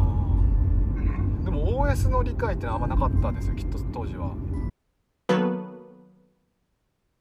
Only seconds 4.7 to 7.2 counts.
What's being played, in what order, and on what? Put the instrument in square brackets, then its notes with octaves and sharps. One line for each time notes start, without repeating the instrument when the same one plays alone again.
[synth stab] D#3 F#3 A#3 B3 A4 B4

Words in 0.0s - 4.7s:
うん、でも OS の理解ってのはあんまなかったんですよきっと当時は。